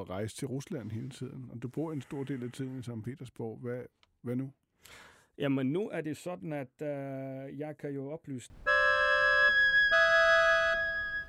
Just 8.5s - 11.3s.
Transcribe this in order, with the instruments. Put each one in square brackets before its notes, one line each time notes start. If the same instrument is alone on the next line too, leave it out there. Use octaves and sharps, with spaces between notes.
[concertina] C5 D5 E6 [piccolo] G#6
[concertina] E5 D#6 F#6